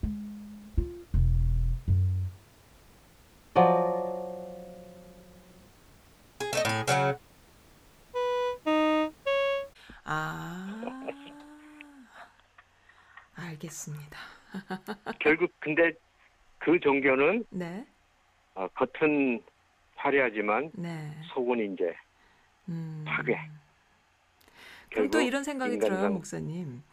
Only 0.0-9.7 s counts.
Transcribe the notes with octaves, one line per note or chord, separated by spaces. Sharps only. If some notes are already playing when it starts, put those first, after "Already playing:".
G#3
F4
E1
F#2
F3 F#3 D5 D#5
G#4
A3 D#4 D#5
A2 G#4
C#3 F#3 A#4 F#5
B4
D#4
C#5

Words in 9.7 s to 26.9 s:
아. 알겠습니다. 결국 근데 그 종교는 네. 어, 겉은 화려하지만 네. 속은 이제 음. 파괴. 그럼 또 이런 생각이 인간상- 들어요, 목사님.